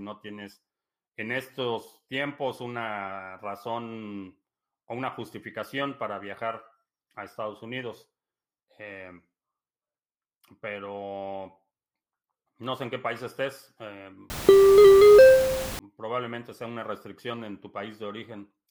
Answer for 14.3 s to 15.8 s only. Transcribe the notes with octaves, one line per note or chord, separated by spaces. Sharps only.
G4
G#4
G4
G#4
C5